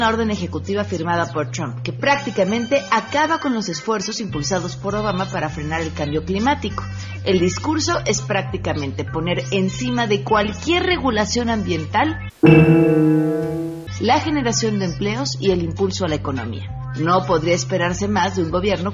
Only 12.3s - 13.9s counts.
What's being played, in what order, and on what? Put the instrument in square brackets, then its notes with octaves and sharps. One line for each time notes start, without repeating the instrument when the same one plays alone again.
[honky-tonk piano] D#3 E3 E7